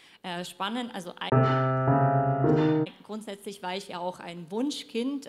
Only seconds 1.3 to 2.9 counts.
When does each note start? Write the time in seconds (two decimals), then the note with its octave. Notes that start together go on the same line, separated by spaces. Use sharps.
1.32 C3
1.87 C#3
2.44 D#3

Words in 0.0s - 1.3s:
äh, spannend. Also